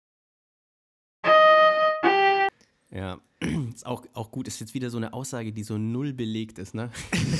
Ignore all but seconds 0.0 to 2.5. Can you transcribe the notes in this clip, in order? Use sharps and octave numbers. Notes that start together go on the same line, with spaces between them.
D#5
G4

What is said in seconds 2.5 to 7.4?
Ja, ist auch, auch gut. Ist jetzt wieder so eine Aussage, die so null belegt ist, ne?